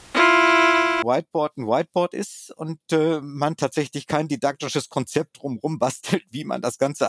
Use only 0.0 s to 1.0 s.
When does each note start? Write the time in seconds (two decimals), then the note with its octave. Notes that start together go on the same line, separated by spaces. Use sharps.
0.14 E4 F4